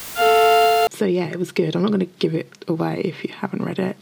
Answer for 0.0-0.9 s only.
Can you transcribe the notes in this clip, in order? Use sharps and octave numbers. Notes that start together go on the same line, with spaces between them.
A4 F5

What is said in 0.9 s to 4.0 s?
So yeah, it was good. I'm not going to give it away if you haven't read it,